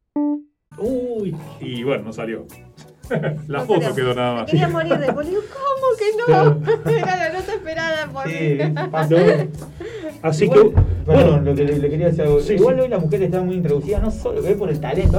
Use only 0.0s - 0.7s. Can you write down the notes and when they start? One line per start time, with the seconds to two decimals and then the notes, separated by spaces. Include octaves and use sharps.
0.16 D4